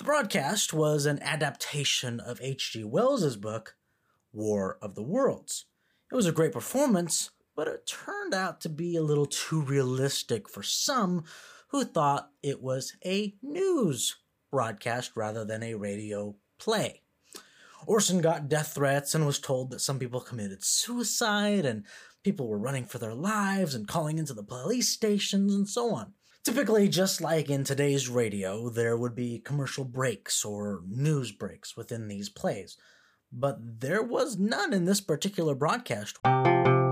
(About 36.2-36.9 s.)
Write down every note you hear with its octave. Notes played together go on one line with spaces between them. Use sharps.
C3 G4
F3
C3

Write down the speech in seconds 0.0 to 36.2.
broadcast was an adaptation of H.G. Wells's book, War of the Worlds. It was a great performance, but it turned out to be a little too realistic for some who thought it was a news broadcast rather than a radio play. Orson got death threats and was told that some people committed suicide and people were running for their lives and calling into the police stations and so on. Typically, just like in today's radio, there would be commercial breaks or news breaks within these plays. But there was none in this particular broadcast,